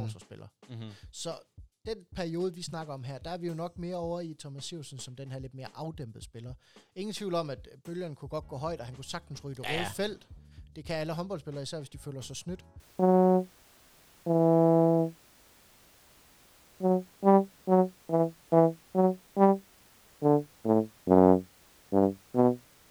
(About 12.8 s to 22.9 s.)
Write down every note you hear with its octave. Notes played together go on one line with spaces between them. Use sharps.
F#3
E3
F#3
G3
F#3
E3
E3
F#3
G3
D3
A2
F#2
G2
B2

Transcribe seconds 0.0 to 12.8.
forsvarsspiller. Mm-hmm. Så den periode, vi snakker om her, der er vi jo nok mere over i Thomas Siversen som den her lidt mere afdæmpede spiller. Ingen tvivl om, at bølgerne kunne godt gå højt, og han kunne sagtens ryge det Ja. røde felt. Det kan alle håndboldspillere, især hvis de føler sig snydt.